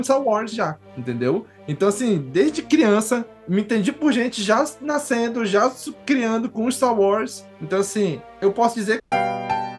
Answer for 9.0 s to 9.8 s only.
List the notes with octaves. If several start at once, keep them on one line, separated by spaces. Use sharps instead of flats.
B2 G3 B3 F5 G5
G5 A5